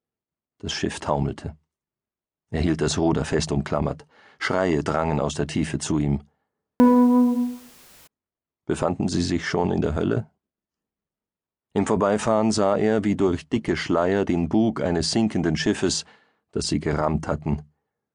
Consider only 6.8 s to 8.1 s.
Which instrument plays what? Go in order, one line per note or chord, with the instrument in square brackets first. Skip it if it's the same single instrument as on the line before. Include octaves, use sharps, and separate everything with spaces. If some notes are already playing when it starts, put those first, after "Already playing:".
Already playing: [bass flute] B3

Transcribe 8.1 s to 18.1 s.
Befanden sie sich schon in der Hölle? Im Vorbeifahren sah er, wie durch dicke Schleier den Bug eines sinkenden Schiffes, das sie gerammt hatten,